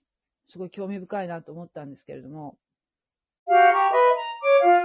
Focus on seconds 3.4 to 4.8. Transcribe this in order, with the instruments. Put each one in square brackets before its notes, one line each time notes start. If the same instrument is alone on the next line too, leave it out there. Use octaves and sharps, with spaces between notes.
[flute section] F#4 G4 F5
G4 A#5 C#6
B4 D#5 E5
A#5
C#5 D6
F4 F5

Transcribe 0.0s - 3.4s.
すごい興味深いなと思ったんですけれども、